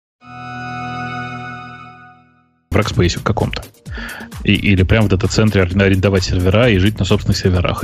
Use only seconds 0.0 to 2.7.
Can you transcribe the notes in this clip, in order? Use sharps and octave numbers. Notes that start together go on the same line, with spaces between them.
E2 B2 F#5 D#6 E6